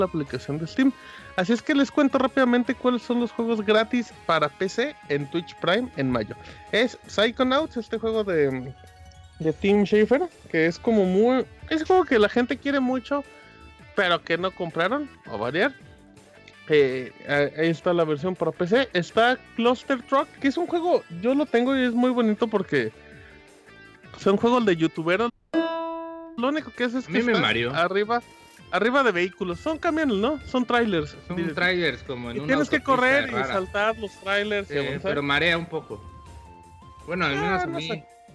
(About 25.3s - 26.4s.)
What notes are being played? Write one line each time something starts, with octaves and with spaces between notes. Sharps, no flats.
E4